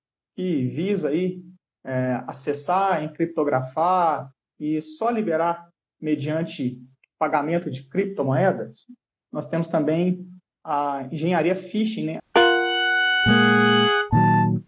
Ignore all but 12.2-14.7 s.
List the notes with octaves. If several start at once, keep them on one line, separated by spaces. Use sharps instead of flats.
F4 A#4 F#5 F#6
A#2 G#3 A#3 G#4
A#2 D#3 F#3 A5